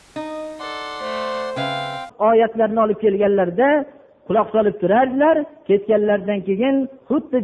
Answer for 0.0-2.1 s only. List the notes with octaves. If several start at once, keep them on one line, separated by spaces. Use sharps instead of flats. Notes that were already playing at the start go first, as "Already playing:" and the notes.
D#4
A4 D5 F#5 C6
A3 C5
C#3 C4 B4 E5 F5 G5